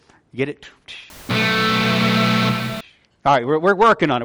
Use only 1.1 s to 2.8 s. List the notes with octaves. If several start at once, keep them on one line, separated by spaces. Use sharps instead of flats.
B1 A3